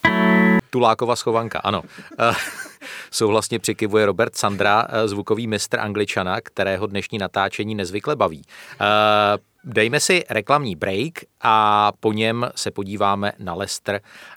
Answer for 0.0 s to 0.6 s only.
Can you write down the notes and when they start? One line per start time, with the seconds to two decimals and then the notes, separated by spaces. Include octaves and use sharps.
0.05 F#3 A3 E4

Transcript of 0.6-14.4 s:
Tulákova schovanka, ano. Eh, souhlasně přikivuje Robert Sandra, eh, zvukový mistr angličana, kterého dnešní natáčení nezvykle baví. Eh, dejme si reklamní break a po něm se podíváme na Leicester,